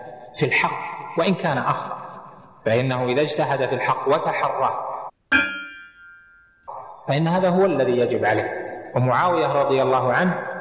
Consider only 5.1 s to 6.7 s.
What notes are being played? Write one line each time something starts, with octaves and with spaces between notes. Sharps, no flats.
F6 G6 G#6 D7 D#7